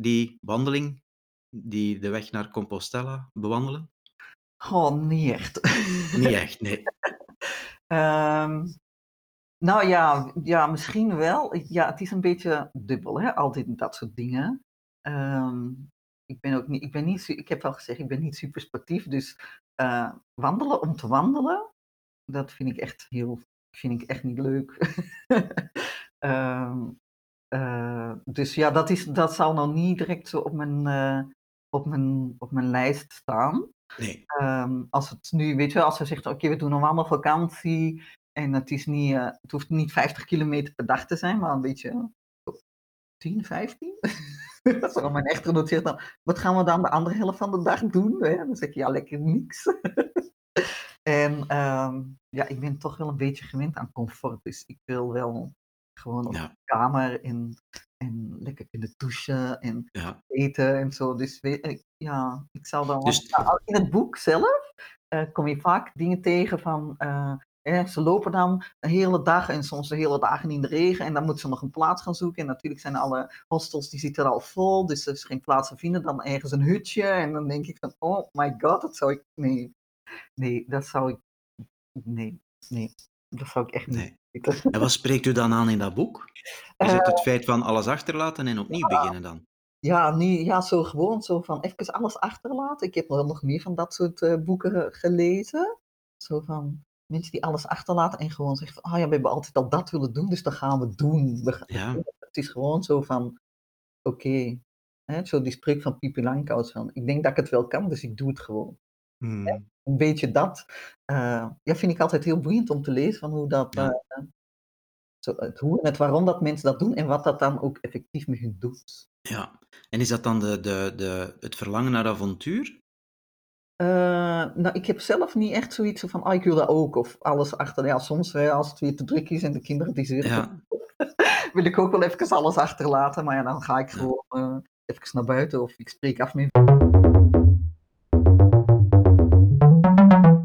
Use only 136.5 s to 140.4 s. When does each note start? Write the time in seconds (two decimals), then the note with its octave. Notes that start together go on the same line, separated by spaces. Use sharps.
136.55 B2
136.68 C#3
136.81 E2
136.94 F#2
137.04 E2
137.15 F#2
137.24 E2
137.34 E2
137.44 F#2
137.53 E2
138.13 E2
138.26 F#2
138.40 G2
138.53 A#2
138.69 A#2
138.79 G2
138.93 G2
139.06 F#2
139.19 E2
139.32 F#2
139.41 G2
139.51 C#3
139.61 D3
139.71 E3
139.84 F#3
139.98 G3
140.11 F#3
140.24 E3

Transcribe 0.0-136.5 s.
Die wandeling, die de weg naar Compostela bewandelen? Gewoon niet echt. Niet echt, nee. Ehm, nou ja, ja, misschien wel. Ja, het is een beetje dubbel, hè? Altijd dat soort dingen. Ehm, ik ben ook niet, ik ben niet, ik heb al gezegd, ik ben niet super sportief, dus eh, wandelen om te wandelen, dat vind ik echt heel, vind ik echt niet leuk. Ehm, eh, dus ja, dat is, dat zal nou niet direct zo op mijn, eh, op mijn, op mijn lijst staan. Nee, Ehm, als het nu, weet je wel, als we zeggen, oké, we doen een wandelvakantie en het, is niet, eh, het hoeft niet 50 kilometer per dag te zijn, maar een beetje eh, 10, 15. dat is al mijn echtgenoot zegt dan, wat gaan we dan de andere helft van de dag doen? Hè? Dan zeg ik, ja, lekker niks. en ehm, ja, ik ben toch wel een beetje gewend aan comfort, dus ik wil wel gewoon op Ja. de kamer en, en lekker kunnen douchen en ja. eten en zo. Dus weet, ja, ik zou dan. Dus- nou, in het boek zelf eh, kom je vaak dingen tegen van. eh, ze lopen dan een hele dag en soms de hele dagen in de regen en dan moeten ze nog een plaats gaan zoeken. En natuurlijk zijn alle hostels die zitten al vol, dus er is geen plaats te vinden. Dan ergens een hutje en dan denk ik van, oh my god, dat zou ik. Nee, nee, dat zou ik. Nee, nee, dat zou ik echt niet Nee. weten. En wat spreekt u dan aan in dat boek? Is Eh, het het feit van alles achterlaten en opnieuw beginnen dan? Ja, nu, ja, zo gewoon zo van even alles achterlaten. Ik heb wel nog meer van dat soort eh, boeken gelezen. Zo van mensen die alles achterlaten en gewoon zeggen van, ah ja, we hebben altijd al dat willen doen, dus dat gaan we doen. We gaan- Ja. Het is gewoon zo van, oké, zo die spreuk van Pipi Langkous van, ik denk dat ik het wel kan, dus ik doe het gewoon. Hmm. Een beetje dat, eh, ja, vind ik altijd heel boeiend om te lezen van hoe dat, Ja. eh, zo, het hoe en het waarom dat mensen dat doen en wat dat dan ook effectief met hun doet. Ja. En is dat dan de, de, de, het verlangen naar avontuur? Eh, nou, ik heb zelf niet echt zoiets van, ah, ik wil dat ook, of alles achter. Ja, soms hè, als het weer te druk is en de kinderen die zitten, Ja. wil ik ook wel even alles achterlaten. Maar ja, dan ga ik gewoon even naar buiten of ik spreek af met mijn